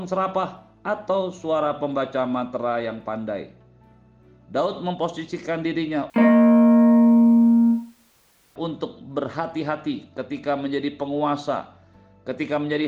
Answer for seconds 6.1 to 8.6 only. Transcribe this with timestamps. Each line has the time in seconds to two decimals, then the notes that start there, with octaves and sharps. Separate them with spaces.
6.16 A#3 D#5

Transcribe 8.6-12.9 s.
untuk berhati-hati ketika menjadi penguasa, ketika menjadi